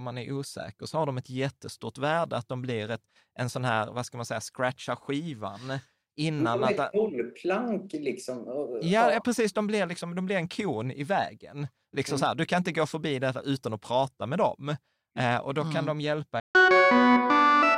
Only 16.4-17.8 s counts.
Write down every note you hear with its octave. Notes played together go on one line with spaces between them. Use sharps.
F#4
C#5
B3
D4
E5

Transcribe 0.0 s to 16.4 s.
och man är osäker så har de ett jättestort värde att de blir ett, en sån här, vad ska man säga, scratcha skivan innan att... Ett bollplank liksom. Ja, ja, precis. De blir, liksom, de blir en kon i vägen. Liksom mm. så här, du kan inte gå förbi detta utan att prata med dem. Eh, och då kan mm. de hjälpa